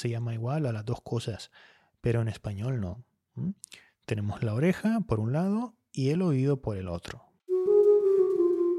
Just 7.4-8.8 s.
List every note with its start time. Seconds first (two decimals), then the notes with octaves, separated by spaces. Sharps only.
7.50 F#4
7.67 G#4
7.85 G#4
8.02 G4
8.19 F#4
8.31 F#4
8.37 F4
8.54 F4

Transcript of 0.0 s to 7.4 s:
se llama igual a las dos cosas, pero en español no. Tenemos la oreja por un lado y el oído por el otro.